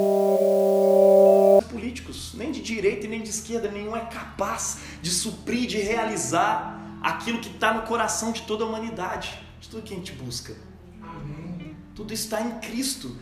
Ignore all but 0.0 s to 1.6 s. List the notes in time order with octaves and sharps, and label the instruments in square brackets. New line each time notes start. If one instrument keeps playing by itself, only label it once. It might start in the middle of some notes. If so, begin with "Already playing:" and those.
Already playing: [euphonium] G3 [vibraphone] D#5 E5
[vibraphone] C#5
[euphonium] G3 [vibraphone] D5
[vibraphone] C#5
D5
C#5
E5
D#5
D5